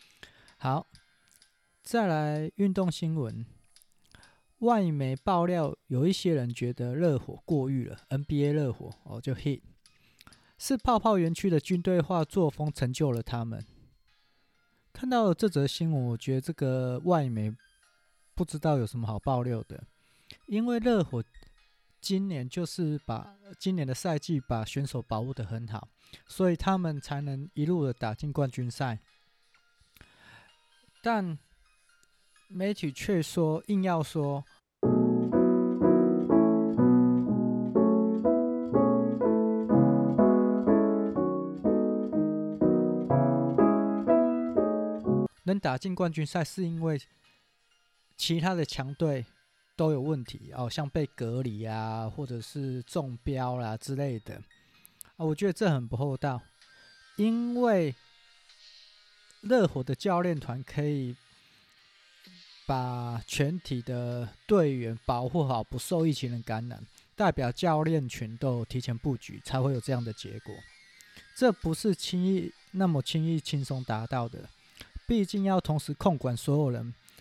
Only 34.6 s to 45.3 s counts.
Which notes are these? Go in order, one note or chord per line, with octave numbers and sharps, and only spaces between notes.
B2 F#3 A3 D#4 G#4
F#3 B3 E4
D#3 F#3 B3 E4
E3 A3 C#4 E4
B2 F#3 B3
B2 G#3 D#4
F#3 A3 C#4 G#4 C#5
B3 E4 B4 E5
B2 A3 C#4 G#4 C#5
A3 E4 B4
C#3 E3 G#3 B3
G#3 B3 F#4 B4 E5
G#3 C#4 E4 A4
D#3 F#3 C#4 F#4 C#5
G#3 B3 D#4 F#4 A4
D#3 G#3 D#4
D#3 F#3 B3 D#4
C#3 E3 B3 E4
G#3 C#4 E4 G#4
B3 E4 B4 E5
A3 D#4 G#4 C#5
C#3 G#3 B3 F#4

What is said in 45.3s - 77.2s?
能打进冠军赛是因为其他的强队都有问题哦，像被隔离啊，或者是中标啦之类的。啊，我觉得这很不厚道，因为热火的教练团可以把全体的队员保护好，不受疫情的感染，代表教练群都提前布局，才会有这样的结果。这不是轻易那么轻易轻松达到的，毕竟要同时控管所有人，